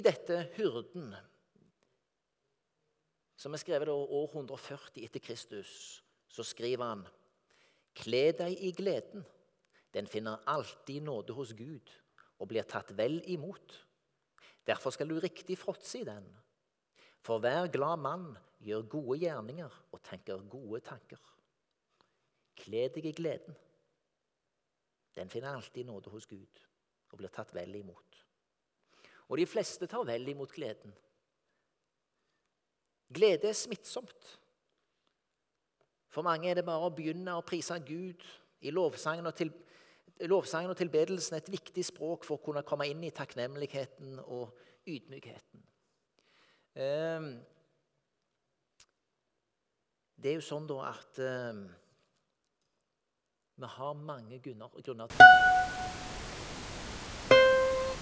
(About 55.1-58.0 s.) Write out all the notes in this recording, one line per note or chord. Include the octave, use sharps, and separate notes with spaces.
F#5
C5